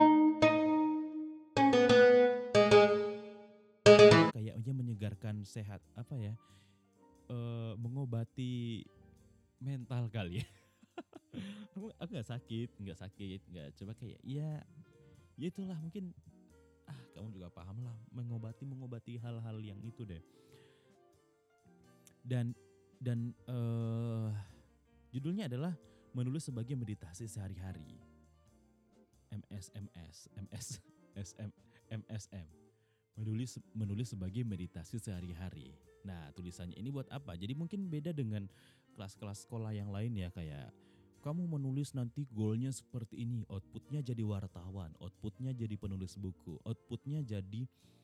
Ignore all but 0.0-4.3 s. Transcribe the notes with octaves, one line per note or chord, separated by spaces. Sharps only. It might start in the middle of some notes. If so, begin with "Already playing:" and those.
Already playing: D#4
D#4
C#4
B3
B3
G#3
G#3
G#3
G#3
E3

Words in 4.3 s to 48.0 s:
kayaknya menyegarkan sehat apa ya e, mengobati mental kali ya. Aku nggak sakit nggak sakit nggak coba kayak ya ya itulah mungkin kamu juga paham lah mengobati mengobati hal-hal yang itu deh. Dan dan uh, judulnya adalah menulis sebagai meditasi sehari-hari. MSMS MS SM MSM menulis menulis sebagai meditasi sehari-hari. Nah tulisannya ini buat apa? Jadi mungkin beda dengan kelas-kelas sekolah yang lain ya kayak kamu menulis nanti goalnya seperti ini, outputnya jadi wartawan, outputnya jadi penulis buku, outputnya jadi